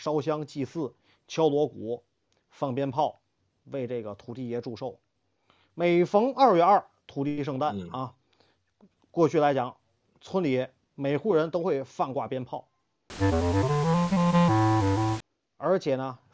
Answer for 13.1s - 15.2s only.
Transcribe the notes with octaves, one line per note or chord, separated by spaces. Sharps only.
G2
E2
F2
G2
C3
D3
E3
F3
G3
F3
F3
A2
G2
A2